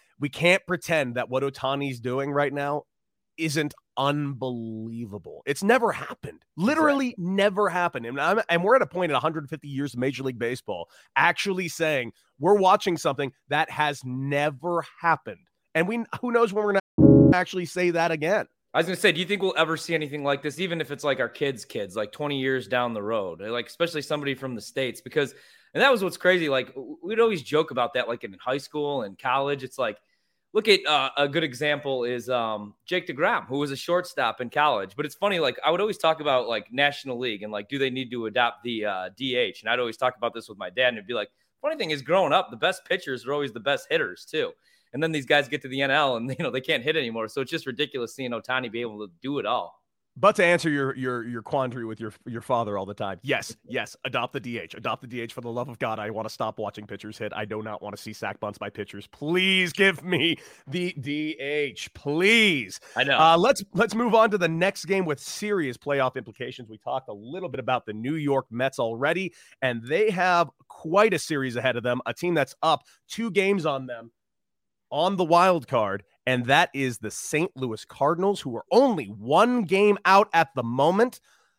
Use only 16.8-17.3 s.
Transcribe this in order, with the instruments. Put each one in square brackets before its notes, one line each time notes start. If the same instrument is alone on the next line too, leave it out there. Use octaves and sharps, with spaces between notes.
[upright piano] E2 C3 D#3 G#3 C#4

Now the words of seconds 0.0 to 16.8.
we can't pretend that what Ohtani's doing right now isn't unbelievable. It's never happened. Literally never happened. And, I'm, and we're at a point in 150 years of Major League Baseball actually saying we're watching something that has never happened and we who knows when we're going